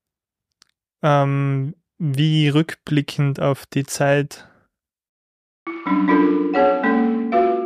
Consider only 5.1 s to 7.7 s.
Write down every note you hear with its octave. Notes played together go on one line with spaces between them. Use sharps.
E4
F#3 G3 C#4 D4
C#4 D4 F4 A4 A#4
C4 G#4 C#5 F#5
G#3 A#3 C#4 A4
F4 F#4 B4 F5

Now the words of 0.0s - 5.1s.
ähm, wie rückblickend auf die Zeit